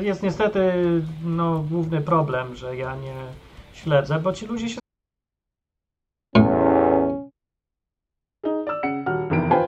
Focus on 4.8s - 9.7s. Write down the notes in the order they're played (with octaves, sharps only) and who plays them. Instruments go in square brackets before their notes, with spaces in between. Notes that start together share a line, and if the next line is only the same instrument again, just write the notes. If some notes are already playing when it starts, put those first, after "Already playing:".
[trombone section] A1 E2 [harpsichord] A2 [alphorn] C#4
[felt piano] D#4 G#4
D5 E6
C#3 F#5 C#7
D#1 F#4 F#5 F6
F1 E2 D#3 E3 D7
F4 B4 C5 G5 G#5 B5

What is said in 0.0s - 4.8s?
jest niestety no, główny problem, że ja nie śledzę, bo ci ludzie się